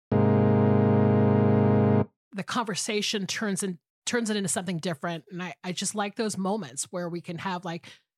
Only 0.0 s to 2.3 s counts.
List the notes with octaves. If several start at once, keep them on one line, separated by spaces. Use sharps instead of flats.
G#2 C3 G#3 A#3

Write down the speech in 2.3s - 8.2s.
the conversation turns and turns it into something different. And I, I just like those moments where we can have like